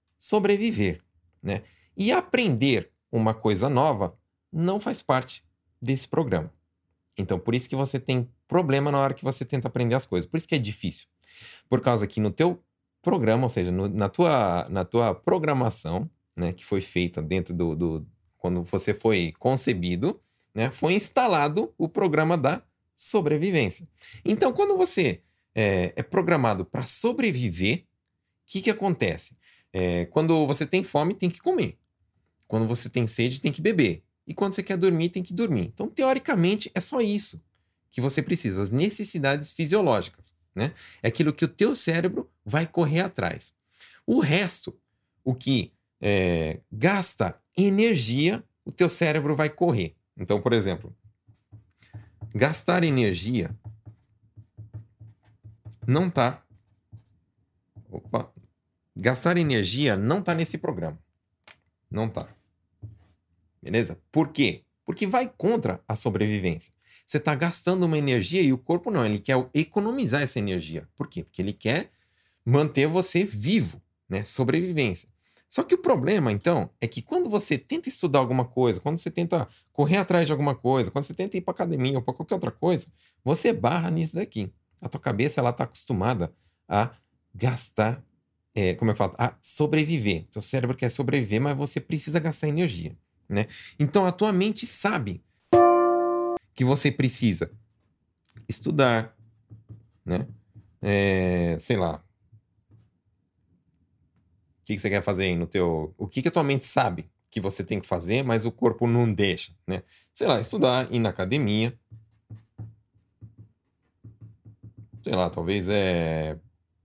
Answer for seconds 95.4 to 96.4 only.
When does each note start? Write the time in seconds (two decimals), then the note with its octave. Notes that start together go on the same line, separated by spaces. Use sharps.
95.53 F4 D5